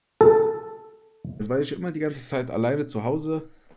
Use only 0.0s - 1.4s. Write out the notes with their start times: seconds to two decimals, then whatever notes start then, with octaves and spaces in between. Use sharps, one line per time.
0.21 A4